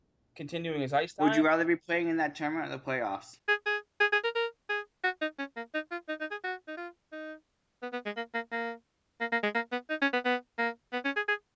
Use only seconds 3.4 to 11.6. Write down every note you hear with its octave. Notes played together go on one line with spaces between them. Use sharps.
G#4
G#4
G#4
G#4
A#4
A#4
G#4
F#4
D#4
C#4
A#3
D#4
F4
D#4
D#4
G#4
F#4
D#4
F4
D#4
B3
B3
G#3
A#3
A#3
A#3
A#3
A#3
G#3
A#3
B3
D#4
C#4
B3
B3
A#3
B3
C#4
G#4
G#4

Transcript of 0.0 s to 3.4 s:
continuing his ice time. Would you rather be playing in that tournament or the playoffs?